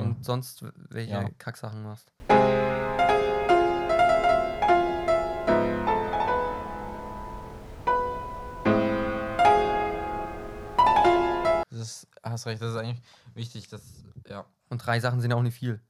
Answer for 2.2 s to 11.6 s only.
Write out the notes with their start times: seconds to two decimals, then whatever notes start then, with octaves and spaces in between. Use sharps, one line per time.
2.29 C3 G#3 C4 G#4 G#5
2.99 F5
3.09 G#4 G#5
3.49 F4 F5
3.89 E5
3.99 F5
4.09 E5
4.24 F5
4.29 E5
4.62 G#5
4.68 F4 F5
5.08 E5
5.47 G#2 F3 B3 E5
5.87 A4 A5
6.13 G#5
6.20 A5
6.28 B4 B5
7.87 B4 B5
8.65 A2 G#3 C4
9.39 F5
9.45 G#4 G#5
10.79 B5
10.87 A5
10.96 G#5
11.04 F4 F5
11.45 E5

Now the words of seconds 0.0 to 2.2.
und sonst welche Ja. Kacksachen machst.